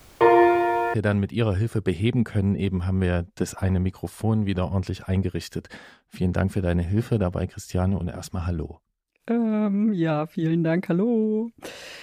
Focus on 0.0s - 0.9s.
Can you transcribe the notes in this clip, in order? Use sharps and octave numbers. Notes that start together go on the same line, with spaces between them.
F4 A#4